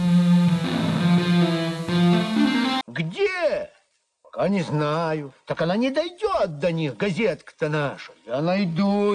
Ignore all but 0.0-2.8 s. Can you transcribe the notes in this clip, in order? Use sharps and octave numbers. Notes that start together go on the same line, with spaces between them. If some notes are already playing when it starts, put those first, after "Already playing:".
Already playing: F3
E3
C4
A#3
A3
G3
F3
F3
E3
F3
A3
D4
C4
A#3
C4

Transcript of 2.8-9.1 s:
Где? Пока не знаю. Так она не дойдет до них, газетка-то наша. Я найду